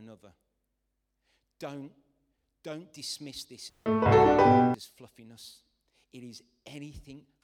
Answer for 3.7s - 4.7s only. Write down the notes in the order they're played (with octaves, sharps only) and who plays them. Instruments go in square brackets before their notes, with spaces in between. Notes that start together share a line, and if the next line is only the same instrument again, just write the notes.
[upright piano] A3
C2 B4
F#4 A4
D4
G4 B4
B2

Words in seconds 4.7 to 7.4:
as fluffiness. It is anything